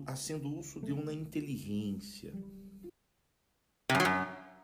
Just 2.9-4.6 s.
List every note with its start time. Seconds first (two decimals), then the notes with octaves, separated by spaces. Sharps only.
3.89 C3
3.95 F#2
4.00 F#3
4.05 F#2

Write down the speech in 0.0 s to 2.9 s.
haciendo uso de uma inteligência,